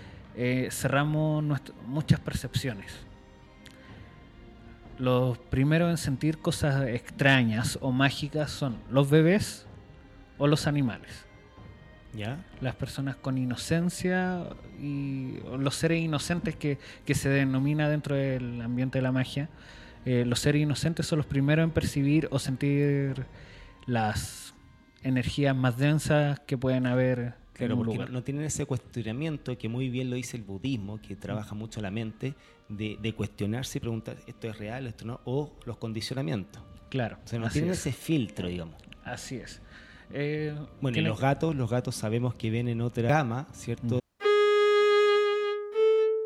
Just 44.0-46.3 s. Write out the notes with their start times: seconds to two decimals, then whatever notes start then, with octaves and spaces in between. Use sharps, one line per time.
44.23 G#4
45.74 A4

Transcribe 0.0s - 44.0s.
eh, cerramos nuestro- muchas percepciones. Los primeros en sentir cosas extrañas o mágicas son los bebés o los animales. ¿Ya? Las personas con inocencia y los seres inocentes que, que se denomina dentro del ambiente de la magia. eh, los seres inocentes son los primeros en percibir o sentir las energías más densas que pueden haber Claro, porque lugar. no tienen ese cuestionamiento que muy bien lo dice el budismo, que trabaja mucho la mente, de, de cuestionarse y preguntar, ¿esto es real, esto no? O los condicionamientos. Claro, O sea, no tienen es. ese filtro, digamos. Así es. Eh, Bueno, y los gatos, los gatos sabemos que ven en otra gama, ¿cierto?